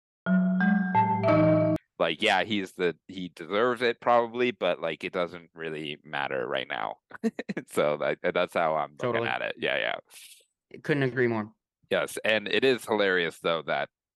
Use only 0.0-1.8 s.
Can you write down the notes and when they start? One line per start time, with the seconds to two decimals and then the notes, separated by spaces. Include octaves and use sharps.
0.26 F#3
0.61 G#3
0.95 A2
1.23 E5
1.28 E3 D#4 D#5